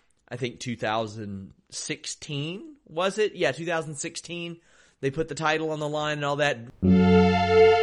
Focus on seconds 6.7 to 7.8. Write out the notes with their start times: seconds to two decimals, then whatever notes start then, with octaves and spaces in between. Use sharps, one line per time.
6.83 F#2 F#3 A4 F5